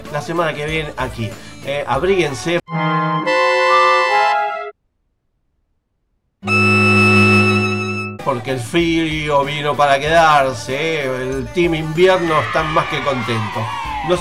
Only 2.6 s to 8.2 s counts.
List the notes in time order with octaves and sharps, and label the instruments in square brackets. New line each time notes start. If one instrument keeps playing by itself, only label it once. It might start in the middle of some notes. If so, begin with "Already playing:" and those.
[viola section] D#3 C6 [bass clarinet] E3
[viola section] F#4 [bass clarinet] C5 [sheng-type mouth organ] A5 B5 C6
[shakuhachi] D6
[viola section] G#4 E5 F5 [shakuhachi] G#5
[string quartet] G#2 F#4 E6